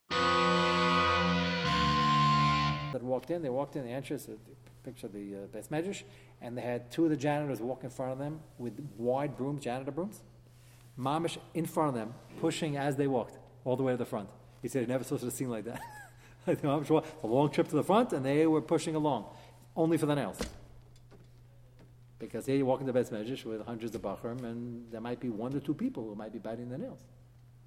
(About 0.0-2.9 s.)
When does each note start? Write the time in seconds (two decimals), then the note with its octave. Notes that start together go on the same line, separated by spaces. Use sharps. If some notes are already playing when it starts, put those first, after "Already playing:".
0.12 F2 F3 B4 C#6 D#6
1.65 D2 F5 C6